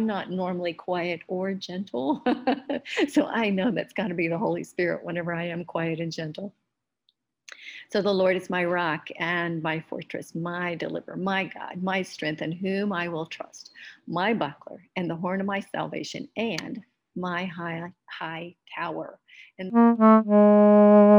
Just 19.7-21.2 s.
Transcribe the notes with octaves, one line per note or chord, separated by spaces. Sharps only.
A#3
A3
G#3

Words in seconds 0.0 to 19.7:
not normally quiet or gentle. so I know that's got to be the Holy Spirit whenever I am quiet and gentle. So the Lord is my rock and my fortress, my deliverer, my God, my strength, in whom I will trust, my buckler and the horn of my salvation, and my high high tower. And